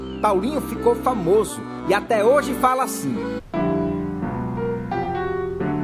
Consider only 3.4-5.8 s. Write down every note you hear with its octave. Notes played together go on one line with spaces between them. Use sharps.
F2 D3 G3 E4
C#2 B2 F#3
A#4
F2 C3 F3 G4
G4
F#4
D3 F#3 A3